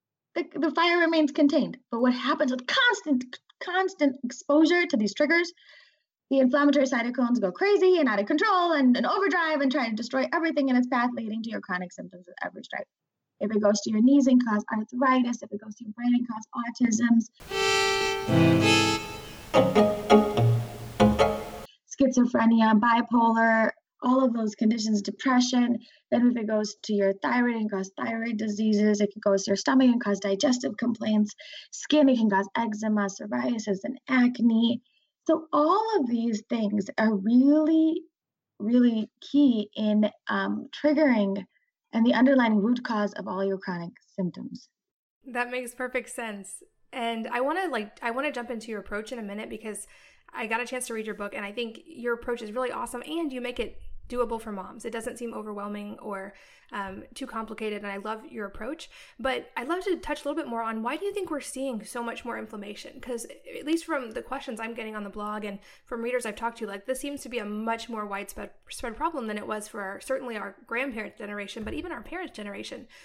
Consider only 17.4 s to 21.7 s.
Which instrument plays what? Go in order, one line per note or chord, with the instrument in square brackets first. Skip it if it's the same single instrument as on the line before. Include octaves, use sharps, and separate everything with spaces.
[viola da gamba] G4 A4
G#2 C3 E3
G#4 A4
[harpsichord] D#3 F#3 C4 C#4 D#4
G#3 A#3 G#4 D#5
G#3 A3 C#4 F#4 G#4 F5
A#2
C#2 G#2 F4 B4 G#5
D#4 A4 C#5 E5 F5 G#5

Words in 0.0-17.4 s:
the, the fire remains contained. But what happens with constant, constant exposure to these triggers the inflammatory cytokines go crazy and out of control and, and overdrive and try to destroy everything in its path, leading to your chronic symptoms of every stripe. If it goes to your knees and cause arthritis, if it goes to your brain and cause autism,